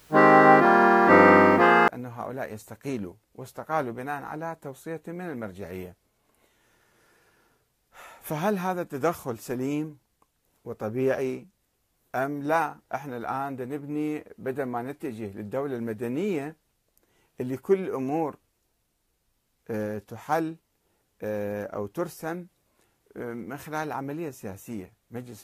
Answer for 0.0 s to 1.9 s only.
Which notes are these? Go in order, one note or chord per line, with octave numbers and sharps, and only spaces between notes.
D#3 G#3 C4 G4
G3 A#3 F4
G2 F3 C4 D#4 G4
F3 A#3 F4 G#4 C5